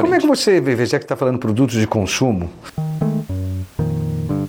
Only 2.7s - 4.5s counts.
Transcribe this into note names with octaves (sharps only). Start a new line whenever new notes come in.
D#3
D#3 G#3 A3
F#2
F2 A#2 D#3
G2 D3